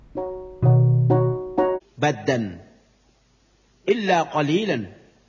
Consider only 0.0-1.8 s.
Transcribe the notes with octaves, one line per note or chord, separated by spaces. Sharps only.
D#4 F#4 C#5 F#5 A#5
B2 D#3 D#4 F#4 C#5 F#5 A#5
D#4 F#4 C#5 F#5 A#5
D#4 F#4 C#5 F#5 A#5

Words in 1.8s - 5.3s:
baddan. Illaa qaliilan.